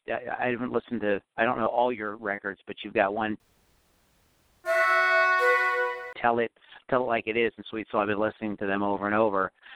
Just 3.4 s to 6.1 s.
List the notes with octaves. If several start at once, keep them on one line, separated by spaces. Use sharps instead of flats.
F#4 E5
B4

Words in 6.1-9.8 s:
Tell it, tell it like it is, and Sweet Soul. I've been listening to them over and over.